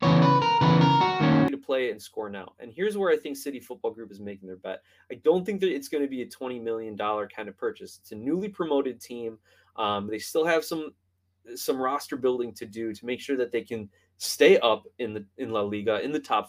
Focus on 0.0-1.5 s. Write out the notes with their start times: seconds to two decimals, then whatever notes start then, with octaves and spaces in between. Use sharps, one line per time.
0.02 C#3 E3 B3 C#5
0.22 B4
0.42 A#4
0.61 C#3 E3 B3 B4
0.81 A#4
1.01 F#4
1.20 D#3 A#3 C#4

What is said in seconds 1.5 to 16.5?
to play and score now. And here's where I think City Football Group is making their bet. I don't think that it's going to be a $20 million kind of purchase. It's a newly promoted team. Um, they still have some some roster building to do to make sure that they can stay up in the in La Liga in the top